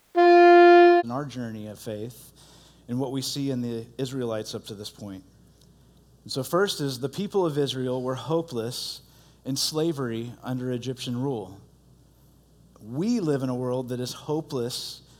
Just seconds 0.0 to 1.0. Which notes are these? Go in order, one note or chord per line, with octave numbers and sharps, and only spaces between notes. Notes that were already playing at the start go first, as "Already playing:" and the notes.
F4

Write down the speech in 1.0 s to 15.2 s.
and our journey of faith and what we see in the Israelites up to this point. And so, first is the people of Israel were hopeless in slavery under Egyptian rule. We live in a world that is hopeless